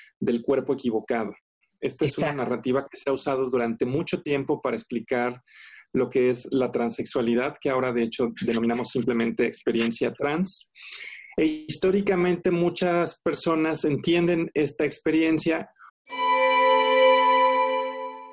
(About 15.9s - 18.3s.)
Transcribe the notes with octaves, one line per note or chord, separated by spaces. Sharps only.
C4 A4 C5 B5 D7